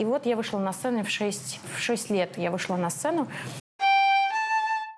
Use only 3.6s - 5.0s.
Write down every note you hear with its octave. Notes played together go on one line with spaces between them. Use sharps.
G5
A5